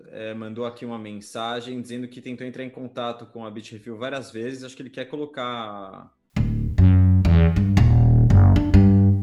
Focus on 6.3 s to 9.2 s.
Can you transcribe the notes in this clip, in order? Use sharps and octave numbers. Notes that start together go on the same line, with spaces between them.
D1
F#2
E2
G2
D#1
F#1
D4
G2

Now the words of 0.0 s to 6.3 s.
eh, mandou aqui uma mensagem dizendo que tentou entrar em contato com a Bitrefill várias vezes. Acho que ele quer colocar